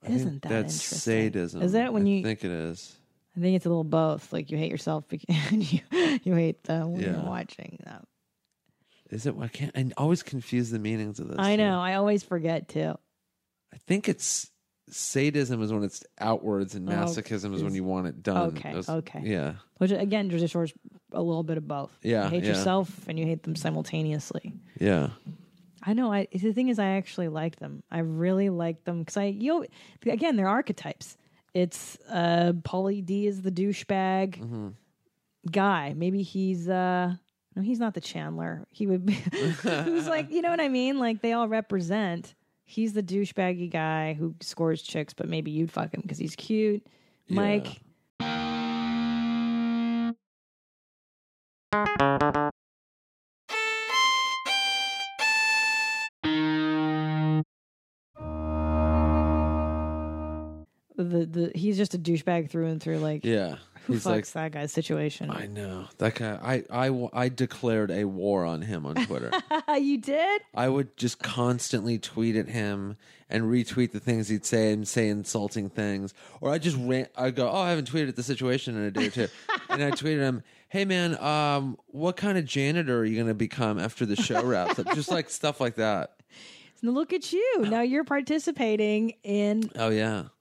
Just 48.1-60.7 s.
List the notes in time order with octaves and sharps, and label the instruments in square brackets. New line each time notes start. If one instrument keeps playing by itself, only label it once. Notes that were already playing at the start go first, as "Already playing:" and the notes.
[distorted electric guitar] A#3 G5
[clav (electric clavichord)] G#3
G#4
C#3
D3
D3
[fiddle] A4
C6
G5
A5
[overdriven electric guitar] D#3
[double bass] D#2 D#4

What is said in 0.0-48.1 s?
Isn't that That's interesting? sadism. Is that when I you? think it is. I think it's a little both. Like you hate yourself bec- and you you hate them when Yeah. you're watching them. Is it? I can't. I always confuse the meanings of this. I know. I always forget too. I think it's sadism is when it's outwards, and Oh, masochism is when you want it done. Okay, Those- okay. Yeah. Which again, Jersey Shore's a little bit of both. Yeah, you hate yeah. yourself and you hate them simultaneously. Yeah. I know. I the thing is, I actually like them. I really like them because I you know again they're archetypes. It's uh Pauly D is the douchebag Mm-hmm. guy. Maybe he's uh no, he's not the Chandler. He would be who's like you know what I mean. Like they all represent. He's the douchebaggy guy who scores chicks, but maybe you'd fuck him because he's cute. Mike,